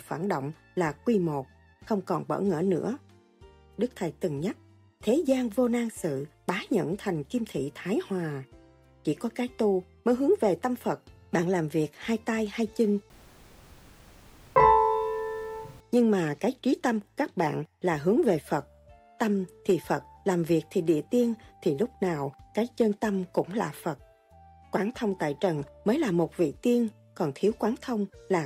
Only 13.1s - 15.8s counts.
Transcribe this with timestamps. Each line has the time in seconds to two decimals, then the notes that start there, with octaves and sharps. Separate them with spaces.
14.56 A4 C5 A5 B5